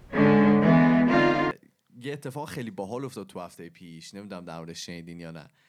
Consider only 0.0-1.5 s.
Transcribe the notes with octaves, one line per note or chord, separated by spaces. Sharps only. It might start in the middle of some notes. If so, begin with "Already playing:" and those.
G#2 D3 G#3 C#4
E3 G#3 B3
D3 C4 D#4 F4 F5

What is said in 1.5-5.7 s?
یه اتفاق خیلی باحال افتاد تو هفته پیش. نمی‌دونم در مورد شنیدین یا نه.